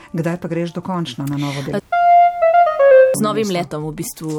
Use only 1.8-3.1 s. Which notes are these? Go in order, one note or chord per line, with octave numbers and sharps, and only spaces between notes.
F5
E5
F5
D#5
C#5
C5